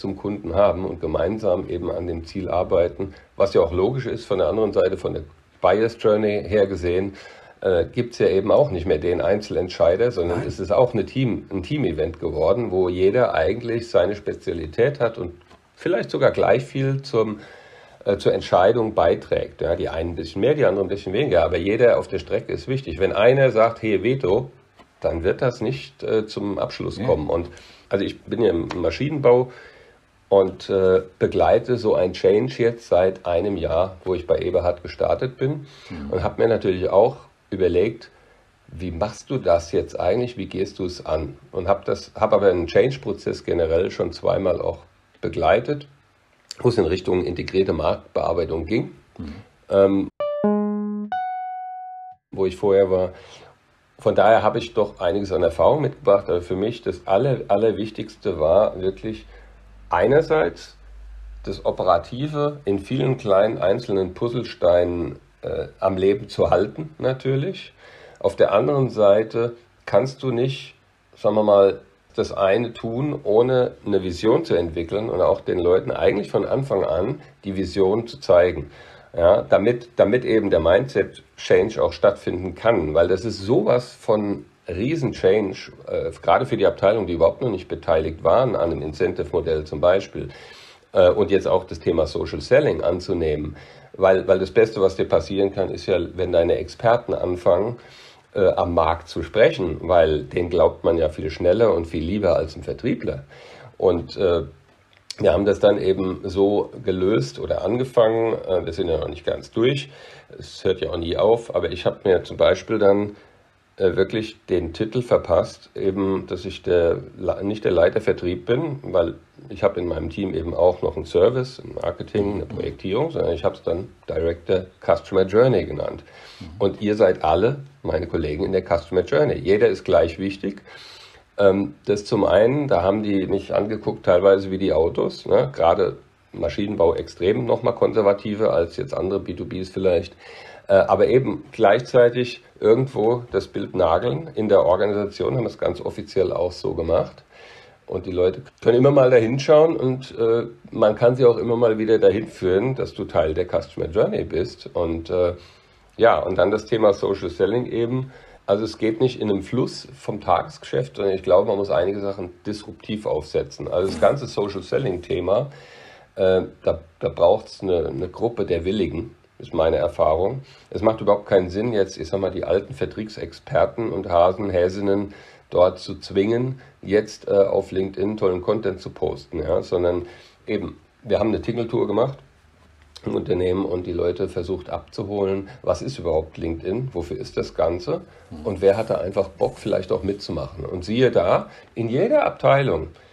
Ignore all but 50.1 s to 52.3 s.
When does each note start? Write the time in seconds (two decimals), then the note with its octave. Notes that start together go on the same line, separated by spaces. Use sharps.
50.20 D5
50.44 G#3
51.12 F#5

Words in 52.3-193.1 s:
wo ich vorher war. Von daher habe ich doch einiges an Erfahrung mitgebracht, aber für mich das Aller, Allerwichtigste war wirklich einerseits das Operative in vielen kleinen einzelnen Puzzlesteinen äh, am Leben zu halten, natürlich. Auf der anderen Seite kannst du nicht, sagen wir mal, das eine tun, ohne eine Vision zu entwickeln und auch den Leuten eigentlich von Anfang an die Vision zu zeigen. Ja, damit, damit eben der Mindset-Change auch stattfinden kann, weil das ist sowas von Riesen-Change, äh, gerade für die Abteilung, die überhaupt noch nicht beteiligt waren an einem Incentive-Modell zum Beispiel, äh, und jetzt auch das Thema Social Selling anzunehmen, weil, weil das Beste, was dir passieren kann, ist ja, wenn deine Experten anfangen, äh, am Markt zu sprechen, weil den glaubt man ja viel schneller und viel lieber als ein Vertriebler. Und äh, wir haben das dann eben so gelöst oder angefangen. Äh, wir sind ja noch nicht ganz durch. Es hört ja auch nie auf. Aber ich habe mir zum Beispiel dann wirklich den Titel verpasst, eben, dass ich der, nicht der Leiter Vertrieb bin, weil ich habe in meinem Team eben auch noch einen Service, ein Marketing, eine Projektierung, sondern ich habe es dann Director Customer Journey genannt. Und ihr seid alle meine Kollegen in der Customer Journey. Jeder ist gleich wichtig. Ähm, das zum einen, da haben die mich angeguckt, teilweise wie die Autos, ne? gerade Maschinenbau extrem nochmal konservativer als jetzt andere B2Bs vielleicht, äh, aber eben gleichzeitig irgendwo das Bild nageln in der Organisation, haben es ganz offiziell auch so gemacht. Und die Leute können immer mal dahin schauen und äh, man kann sie auch immer mal wieder dahin führen, dass du Teil der Customer Journey bist. Und äh, ja, und dann das Thema Social Selling eben also es geht nicht in einem Fluss vom Tagesgeschäft, sondern ich glaube, man muss einige Sachen disruptiv aufsetzen. Also das ganze Social Selling-Thema, äh, da, da braucht es eine, eine Gruppe der Willigen, ist meine Erfahrung. Es macht überhaupt keinen Sinn, jetzt, ich sag mal, die alten Vertriebsexperten und Hasen, Häsinnen dort zu zwingen, jetzt äh, auf LinkedIn tollen Content zu posten, ja, sondern eben, wir haben eine Tingeltour gemacht im Unternehmen und die Leute versucht abzuholen, was ist überhaupt LinkedIn, wofür ist das Ganze und wer hat da einfach Bock vielleicht auch mitzumachen. Und siehe da, in jeder Abteilung